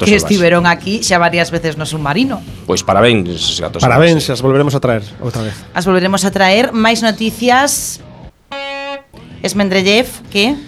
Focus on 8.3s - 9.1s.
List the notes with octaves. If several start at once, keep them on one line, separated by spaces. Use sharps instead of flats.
C#4